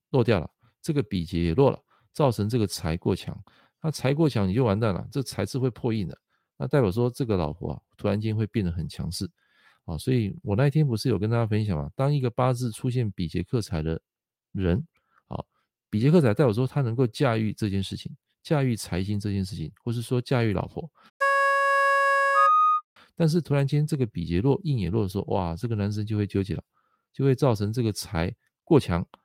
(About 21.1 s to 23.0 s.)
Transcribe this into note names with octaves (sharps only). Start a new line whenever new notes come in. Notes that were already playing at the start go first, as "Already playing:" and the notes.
C#5
D#6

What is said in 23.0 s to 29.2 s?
但是突然间这个比劫落，印也落的时候，哇，这个男生就会纠结了，就会造成这个财过强。